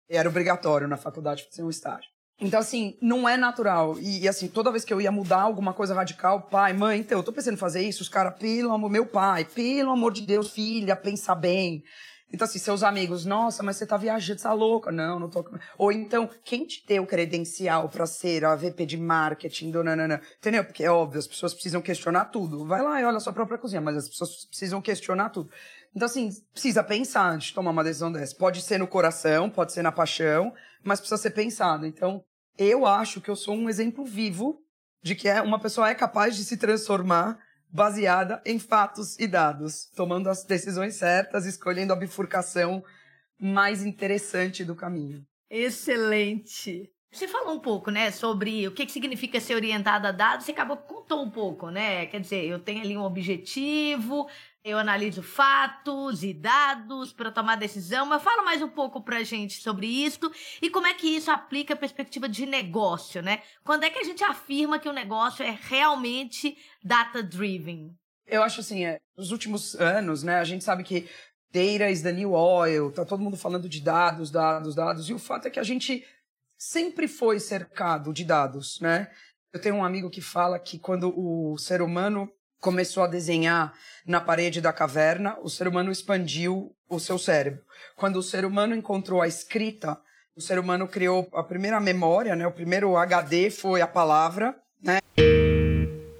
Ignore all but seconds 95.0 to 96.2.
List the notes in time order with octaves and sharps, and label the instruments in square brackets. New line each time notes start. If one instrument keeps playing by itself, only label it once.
[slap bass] D#2 G#2 D#3 [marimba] A#4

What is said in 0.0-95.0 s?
Era obrigatório na faculdade fazer um estágio. Então, assim, não é natural. E, e, assim, toda vez que eu ia mudar alguma coisa radical, pai, mãe, então, eu tô pensando em fazer isso, os caras, pelo amor, meu pai, pelo amor de Deus, filha, pensa bem. Então, assim, seus amigos, nossa, mas você tá viajando, você tá louca. Não, não tô. Ou então, quem te deu credencial pra ser a VP de marketing do nanana? Entendeu? Porque é óbvio, as pessoas precisam questionar tudo. Vai lá e olha a sua própria cozinha, mas as pessoas precisam questionar tudo. Então, assim, precisa pensar antes de tomar uma decisão dessa. Pode ser no coração, pode ser na paixão, mas precisa ser pensado. Então, eu acho que eu sou um exemplo vivo de que é, uma pessoa é capaz de se transformar baseada em fatos e dados, tomando as decisões certas, escolhendo a bifurcação mais interessante do caminho. Excelente. Você falou um pouco, né, sobre o que, que significa ser orientado a dados. Você acabou contou um pouco, né? Quer dizer, eu tenho ali um objetivo, eu analiso fatos e dados para tomar decisão. Mas fala mais um pouco para gente sobre isso e como é que isso aplica a perspectiva de negócio, né? Quando é que a gente afirma que o negócio é realmente data-driven? Eu acho assim, é, nos últimos anos, né, a gente sabe que data is the new oil, tá todo mundo falando de dados, dados, dados, e o fato é que a gente sempre foi cercado de dados, né? Eu tenho um amigo que fala que quando o ser humano começou a desenhar na parede da caverna, o ser humano expandiu o seu cérebro. Quando o ser humano encontrou a escrita, O ser humano criou a primeira memória, né? O primeiro HD foi a palavra, né?